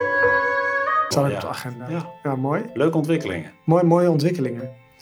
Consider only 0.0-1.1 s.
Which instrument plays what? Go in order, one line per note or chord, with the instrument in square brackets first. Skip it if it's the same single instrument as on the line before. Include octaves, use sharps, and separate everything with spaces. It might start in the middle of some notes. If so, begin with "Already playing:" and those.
Already playing: [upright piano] B4 [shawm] C#5
[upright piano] B4
[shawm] D#5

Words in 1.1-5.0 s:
staat Ja. op de agenda. Ja. Ja, mooi. Leuke ontwikkelingen. mooi. Mooie ontwikkelingen.